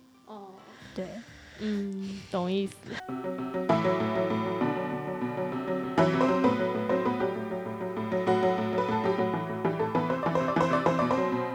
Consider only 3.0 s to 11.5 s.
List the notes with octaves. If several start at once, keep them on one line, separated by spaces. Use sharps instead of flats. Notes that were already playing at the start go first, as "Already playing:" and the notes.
Already playing: F#4
C3
F#3
C3
F#3
A2 E3 E4
F#3
A2
F#3
A2
F#3
B2 D3 D4
F#3
B2
F#3
B2
F#3
C3
F#3
C3
E3 F#3 E4
C3
C4 C5
F#3
A2 B3 B4
F#3
A2
F#3 C4 C5
A2 B3 B4
F#3 G3 G4
A2
F#3
A2
F#3
A2
F#3
A2 F#3 F#4
F#3
A2
F#3
B4
A2 A4
F#3 G4
A2 F#3 F#4
E3
A2
E3 G3 G4
A2 A3 A4
E3 B3 B4
C3 C5
E3 D5
C5
C3
D5
E3 C5
C3 D5
E3 C5
B2 D5
C4 C5
F#3
B2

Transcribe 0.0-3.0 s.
哦，对，嗯，懂意思。